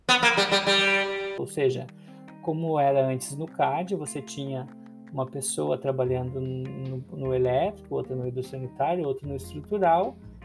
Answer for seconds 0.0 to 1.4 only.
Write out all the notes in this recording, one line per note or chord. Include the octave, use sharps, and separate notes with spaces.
B3
A#3
G3
G3
G3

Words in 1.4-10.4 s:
Ou seja, como era antes no CAD, você tinha uma pessoa trabalhando no, no elétrico, outra no hidrossanitário, outra no estrutural,